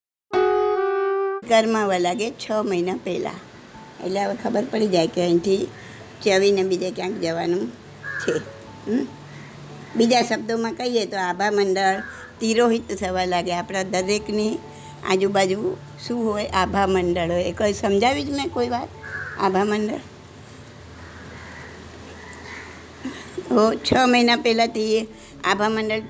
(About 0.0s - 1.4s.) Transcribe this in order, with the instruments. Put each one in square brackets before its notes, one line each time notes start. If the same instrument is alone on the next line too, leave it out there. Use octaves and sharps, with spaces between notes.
[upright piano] F#4 [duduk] G#4
[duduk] G4